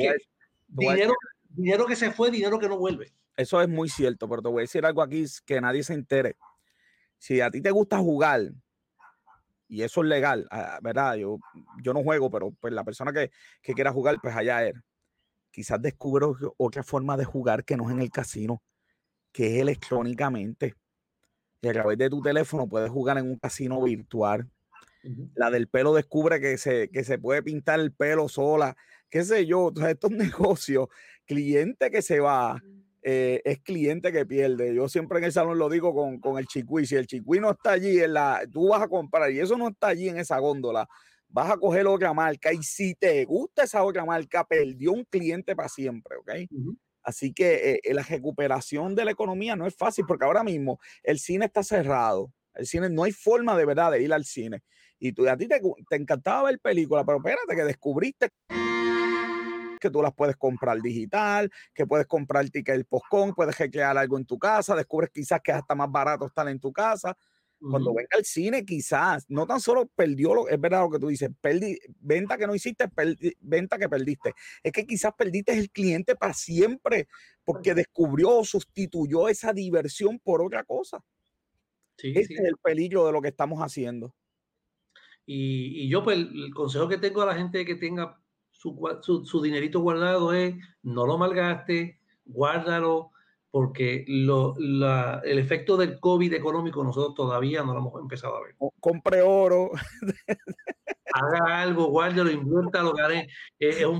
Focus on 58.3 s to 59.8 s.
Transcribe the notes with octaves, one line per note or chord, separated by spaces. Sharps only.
A#3 F4